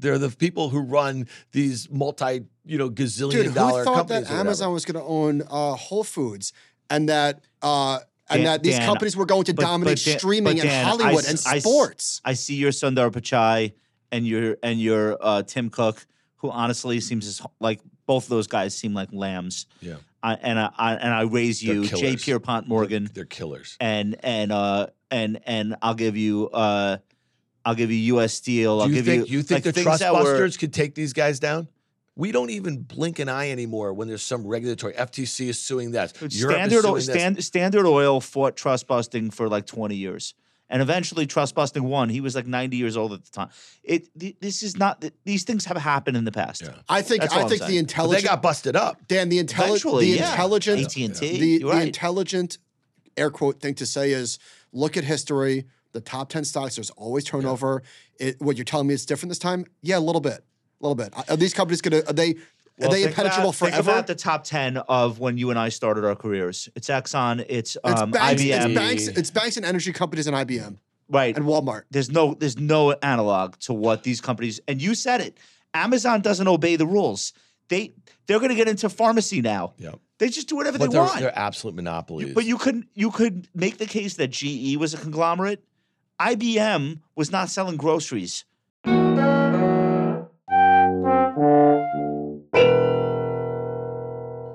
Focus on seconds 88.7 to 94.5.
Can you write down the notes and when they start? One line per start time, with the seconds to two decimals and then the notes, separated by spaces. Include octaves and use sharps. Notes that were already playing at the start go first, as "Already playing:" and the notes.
88.86 E3 A#3 F#4
89.16 C#4
89.53 F#3
90.50 F#2 G5
91.04 C4
91.37 D3 F5
91.93 D2
92.53 E1 B4 D7 E7 F7